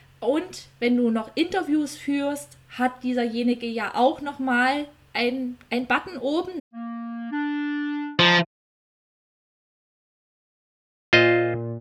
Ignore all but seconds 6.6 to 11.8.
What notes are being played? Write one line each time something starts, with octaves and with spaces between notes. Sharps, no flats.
A#3
D4
F3 D#5 A5 A#5
A#2 F4 C5 D#5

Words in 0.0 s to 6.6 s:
Und wenn du noch Interviews führst, hat dieserjenige ja auch nochmal ein, ein Button oben,